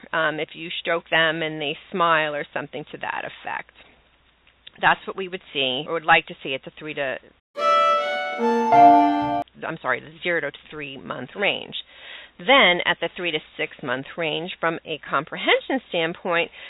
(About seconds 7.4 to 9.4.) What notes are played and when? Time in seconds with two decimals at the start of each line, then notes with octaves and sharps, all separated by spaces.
7.56 D5 E5
8.00 F#5
8.37 A#3 A5
8.72 D4 F5 G5 A5